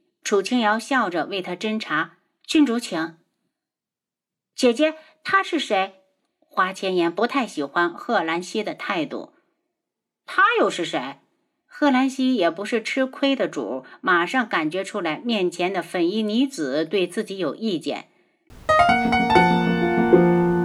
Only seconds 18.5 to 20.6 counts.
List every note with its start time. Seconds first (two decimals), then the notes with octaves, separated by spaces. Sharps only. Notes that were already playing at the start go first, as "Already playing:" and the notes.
18.69 D#5
18.79 F5
18.89 A#3 F#5
19.05 A#3
19.12 F#5
19.20 A#3
19.30 A5
19.35 F3 F#5
19.50 A#3
19.67 A#3
19.81 F4
19.97 A#3
20.13 F3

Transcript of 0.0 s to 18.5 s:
楚清瑶笑着为他斟茶，郡主请。姐姐，他是谁？花千颜不太喜欢贺兰溪的态度。他又是谁？贺兰溪也不是吃亏的主，马上感觉出来面前的粉衣女子对自己有意见。